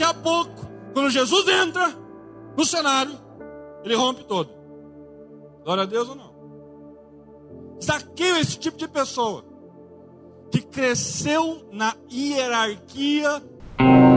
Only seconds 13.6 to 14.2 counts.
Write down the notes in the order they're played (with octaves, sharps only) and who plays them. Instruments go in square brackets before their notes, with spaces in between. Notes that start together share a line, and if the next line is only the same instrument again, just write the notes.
[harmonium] F2 D#3 F#3 C4 [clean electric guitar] C3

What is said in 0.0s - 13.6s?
a pouco, quando Jesus entra no cenário, ele rompe todo. Glória a Deus ou não? Zaqueu é esse tipo de pessoa que cresceu na hierarquia